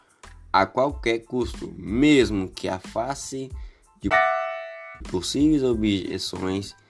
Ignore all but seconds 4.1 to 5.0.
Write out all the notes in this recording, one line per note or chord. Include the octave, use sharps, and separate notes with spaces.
E5 F#5 D6 A6 A#6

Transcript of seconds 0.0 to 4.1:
a qualquer custo, mesmo que a face de